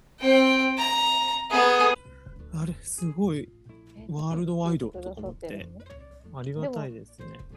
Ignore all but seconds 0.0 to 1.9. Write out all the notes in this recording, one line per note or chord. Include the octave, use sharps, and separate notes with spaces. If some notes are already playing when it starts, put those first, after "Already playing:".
C4 G5
A#5
B3 G#4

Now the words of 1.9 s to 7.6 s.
あれすごいえワールドワイド聞いて。くださってありがたいですね。